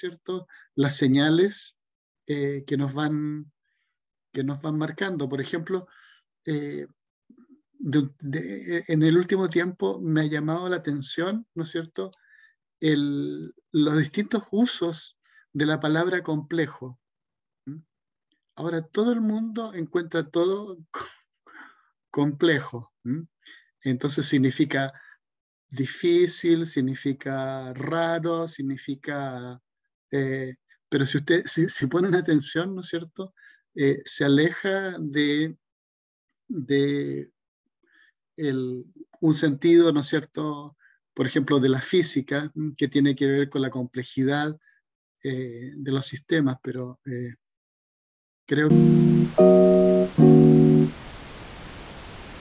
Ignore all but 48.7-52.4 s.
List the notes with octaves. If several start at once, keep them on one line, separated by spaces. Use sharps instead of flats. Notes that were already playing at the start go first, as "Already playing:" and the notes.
Already playing: D#3 F#3 A#3 F4
F#3 C4 F#4 A#4 D#5
D#3 A#3 C#4 F#4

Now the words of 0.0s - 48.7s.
cierto?, las señales eh, que, nos van, que nos van marcando. Por ejemplo, eh, en el último tiempo me ha llamado la atención, ¿no es cierto?, los distintos usos de la palabra complejo. Ahora todo el mundo encuentra todo complejo. Entonces significa difícil, significa raro, significa... Eh, pero si usted, si, ponen atención, ¿no es cierto?, eh, se aleja de, de un sentido, ¿no es cierto?, por ejemplo, de la física, mm, que tiene que ver con la complejidad eh, de los sistemas, pero eh, creo